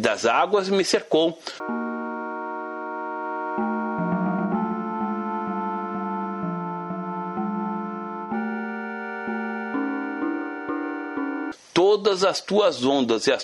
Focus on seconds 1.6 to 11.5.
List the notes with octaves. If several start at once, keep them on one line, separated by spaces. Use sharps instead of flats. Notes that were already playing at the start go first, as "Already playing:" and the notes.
Already playing: D#4 F#4 A#4
A#3
A3
F3
F#3
G3
G#3
A3 D4 F4 A4
G#3
G3
G3
F3
F#3
G#3
A3 G4 A#4 D5 F#5
A3
C#4 D#4
D4 E4
D4 E4
C#4 D#4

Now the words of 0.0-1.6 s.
das águas me cercou.